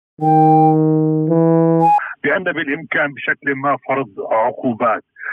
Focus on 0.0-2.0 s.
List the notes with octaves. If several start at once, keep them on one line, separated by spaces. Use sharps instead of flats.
D#3 G5
E3
G#5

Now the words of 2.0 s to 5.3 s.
بأن بالإمكان بشكل ما فرض عقوبات.